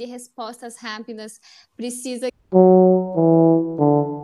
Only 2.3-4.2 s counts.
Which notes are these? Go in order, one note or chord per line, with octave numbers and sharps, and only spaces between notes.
F#3
E3
D3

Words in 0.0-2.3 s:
de respostas rápidas, precisa